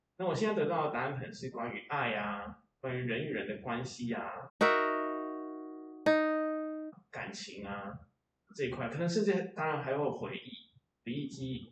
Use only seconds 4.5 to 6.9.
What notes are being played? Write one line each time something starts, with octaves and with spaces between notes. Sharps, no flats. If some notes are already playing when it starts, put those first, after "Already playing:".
D#4 F#4 A#4 E5
D#4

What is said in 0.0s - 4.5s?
那我现在得到的答案可能是关于爱啊，关于人与人的关系啊、